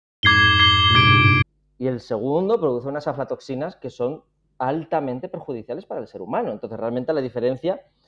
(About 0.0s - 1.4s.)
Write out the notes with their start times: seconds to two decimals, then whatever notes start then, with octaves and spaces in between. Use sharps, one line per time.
0.23 F2 G#2 D6 G#6 C7 G7
0.59 D6 G#6 C7 G7
0.90 A#2
0.95 G#2 C3 D6 G#6 D7
1.06 G2 A#2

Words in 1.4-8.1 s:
y el segundo produce unas aflatoxinas que son altamente perjudiciales para el ser humano. Entonces, realmente la diferencia